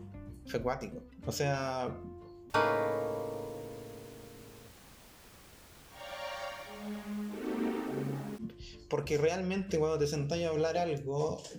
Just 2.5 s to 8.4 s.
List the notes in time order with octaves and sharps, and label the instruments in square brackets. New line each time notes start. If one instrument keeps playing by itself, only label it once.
[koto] A2 C#3 A#3 D#4 B4
[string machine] C#5 D5 F5 G5 A#5 C#6
G#3
A#3 C4 D#4 F#4 G4 A4
C#3 G#3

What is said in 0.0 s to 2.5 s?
fue acuático. O sea,